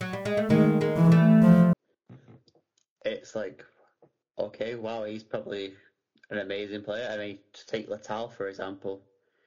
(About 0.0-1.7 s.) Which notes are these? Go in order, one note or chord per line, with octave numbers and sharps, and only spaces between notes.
F#3
G3
G#3
A3
D#3 G#3 A#3
G#3 A#3
E3
G3 A3
F3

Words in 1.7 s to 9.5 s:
Mm-hmm. It's like, okay, wow, he's probably an amazing player. I mean, to take Latal, for example,